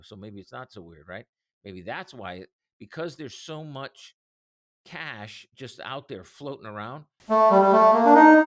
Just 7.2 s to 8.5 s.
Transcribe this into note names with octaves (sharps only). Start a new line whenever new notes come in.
A3
G3
G3
A3
A#3
D4
D#4